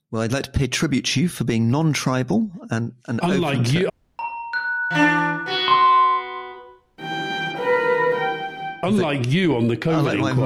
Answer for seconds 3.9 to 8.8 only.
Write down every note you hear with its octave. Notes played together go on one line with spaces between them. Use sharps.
A#5
F#6
E3 D4
B3 F#4
C6
G5
A#4 B4
G5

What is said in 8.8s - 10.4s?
unlike the, you on the COVID inquiry. unlike my inquiry.